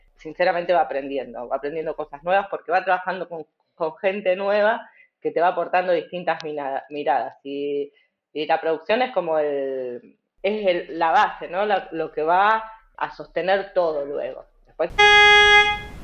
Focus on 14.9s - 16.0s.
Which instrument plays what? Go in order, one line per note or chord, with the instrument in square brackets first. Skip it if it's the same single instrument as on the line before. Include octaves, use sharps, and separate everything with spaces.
[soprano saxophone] G#4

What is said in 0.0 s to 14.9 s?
sinceramente va aprendiendo, va aprendiendo cosas nuevas porque va trabajando con, gente nueva que te va aportando distintas miradas y, la producción es como el, es la base, ¿no? lo que va a sostener todo luego. Después